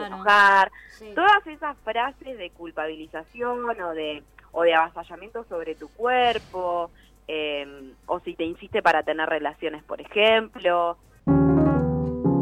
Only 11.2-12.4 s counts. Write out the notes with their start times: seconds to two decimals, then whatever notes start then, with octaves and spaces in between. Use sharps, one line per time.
11.27 D#2 C#3 F3 C#4
11.49 F4
11.57 D#4
11.66 C#4
11.75 B3
12.24 C#3 F3